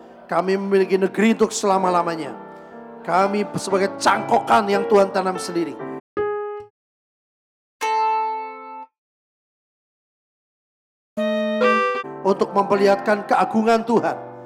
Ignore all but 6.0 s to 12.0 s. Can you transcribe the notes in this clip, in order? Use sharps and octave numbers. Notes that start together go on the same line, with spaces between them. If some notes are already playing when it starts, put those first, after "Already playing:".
G#4
C4 A4
A3 D#5
G4 B4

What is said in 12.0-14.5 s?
untuk memperlihatkan keagungan Tuhan.